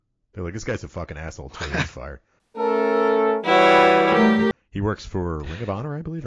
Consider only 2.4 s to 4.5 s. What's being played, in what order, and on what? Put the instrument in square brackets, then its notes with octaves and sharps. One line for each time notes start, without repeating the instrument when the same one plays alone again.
[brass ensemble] A3 C#4 A4 [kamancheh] A#4
[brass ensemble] E3 G3 [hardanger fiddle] E4 C#5 [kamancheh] F#4 B4
[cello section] A3 G4 A#4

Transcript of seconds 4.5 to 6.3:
He works for Ring of Honor, I believe.